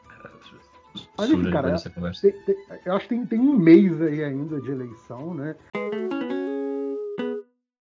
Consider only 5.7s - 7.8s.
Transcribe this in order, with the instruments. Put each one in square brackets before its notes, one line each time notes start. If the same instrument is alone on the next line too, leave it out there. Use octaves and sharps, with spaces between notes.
[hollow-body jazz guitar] G#3 [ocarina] B4
[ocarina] G#4
[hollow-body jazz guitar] A3
[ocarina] F#4
[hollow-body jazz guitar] C#4 [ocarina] E4
[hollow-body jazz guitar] B3
[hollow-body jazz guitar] C#4 [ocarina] F#4
[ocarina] G#4
[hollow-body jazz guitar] B3 [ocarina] G#4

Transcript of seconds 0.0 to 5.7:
Mas enfim, cara, tem, tem, eu acho que tem, tem, um mês aí ainda de eleição, né?